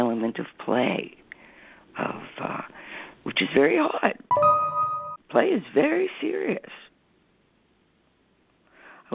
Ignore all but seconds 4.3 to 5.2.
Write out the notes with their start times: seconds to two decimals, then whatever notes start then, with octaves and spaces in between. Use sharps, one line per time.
4.31 B5
4.37 D5
4.42 D#6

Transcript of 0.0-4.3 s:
element of play, of uh, which is very hard.